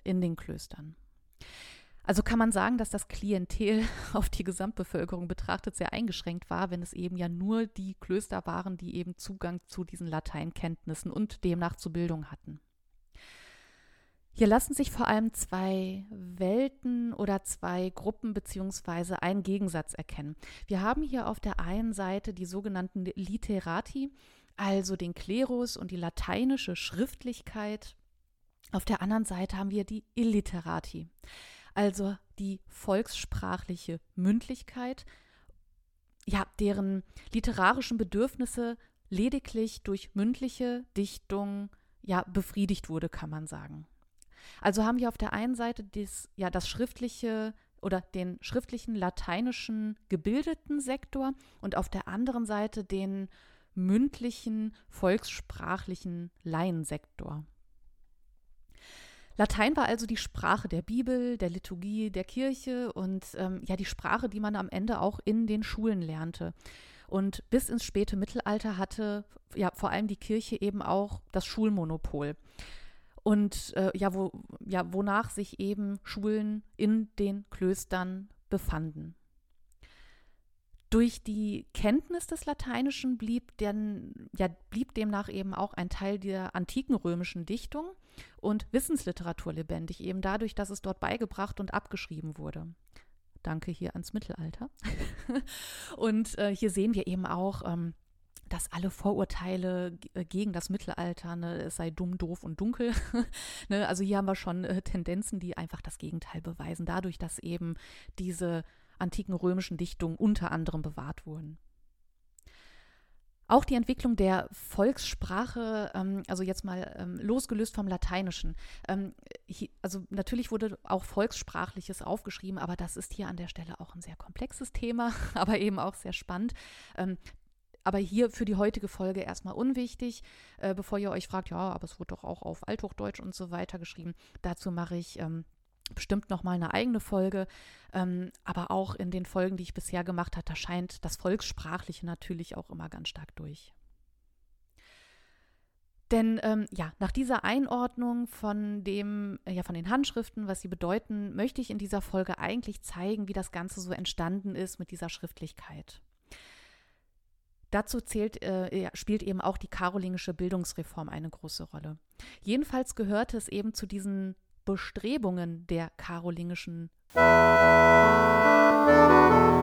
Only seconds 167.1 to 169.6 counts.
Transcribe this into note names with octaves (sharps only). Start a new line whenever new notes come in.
E2 B4 E5
E2
A3
D4
E2 A4 D5
F#4 B4
B2 A4